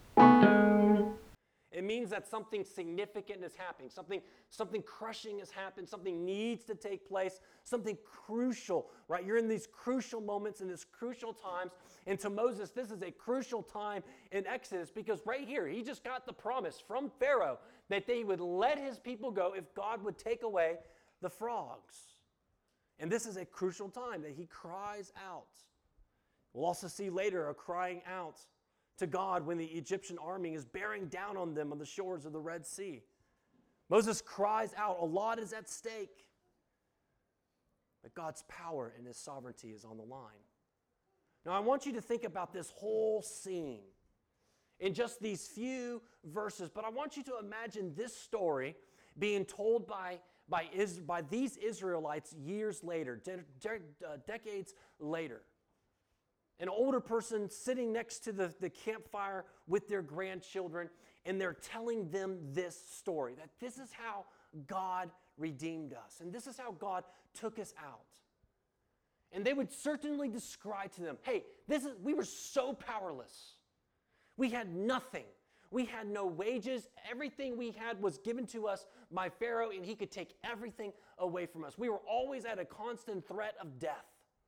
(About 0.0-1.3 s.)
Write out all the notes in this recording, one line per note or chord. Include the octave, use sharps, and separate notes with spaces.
A3 B3 A4 G#5 C#6
G#3